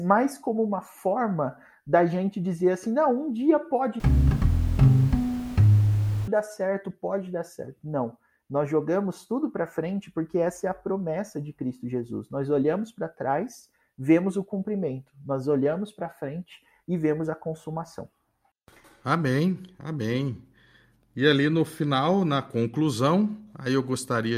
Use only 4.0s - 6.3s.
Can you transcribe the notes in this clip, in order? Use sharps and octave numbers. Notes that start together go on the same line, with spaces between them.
C#2 B2
D#3 A3
E1
G#2 C3
B3
G#2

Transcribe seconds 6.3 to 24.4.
dar certo, pode dar certo. Não. Nós jogamos tudo para frente porque essa é a promessa de Cristo Jesus. Nós olhamos para trás, vemos o cumprimento. Nós olhamos para frente e vemos a consumação. Amém, amém. E ali no final, na conclusão, aí eu gostaria